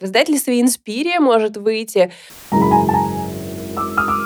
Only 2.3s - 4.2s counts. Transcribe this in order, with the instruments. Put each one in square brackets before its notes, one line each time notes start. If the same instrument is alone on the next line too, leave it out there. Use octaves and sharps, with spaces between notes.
[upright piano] G#1 F#2 C#3 E3 G#3 A#5
B5
G#5 A#5
A5
G#5 A#5
D6 E6
D#6 F6
D6 E6